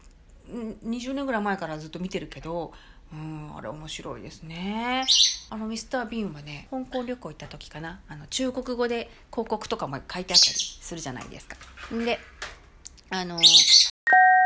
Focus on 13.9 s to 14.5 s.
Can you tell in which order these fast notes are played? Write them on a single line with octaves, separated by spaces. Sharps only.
A#6 G6 F#5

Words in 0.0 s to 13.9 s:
20年ぐらい前からずっと見てるけど うん、あれ面白いですね。あのミスター・ビーンはね、香港旅行行った時かな、あの中国語で広告とかも書いてあったりするじゃないですか。んで、あの